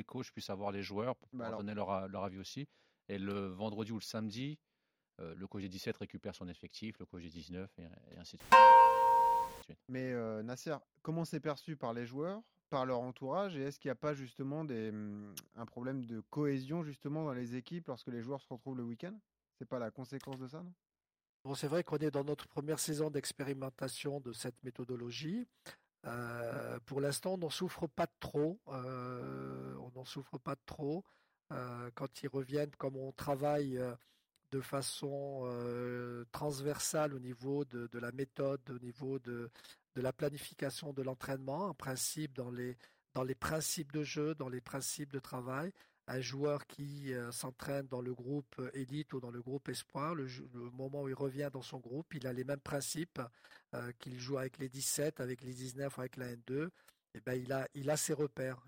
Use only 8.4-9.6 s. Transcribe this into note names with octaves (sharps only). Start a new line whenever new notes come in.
A#4 C5 A#5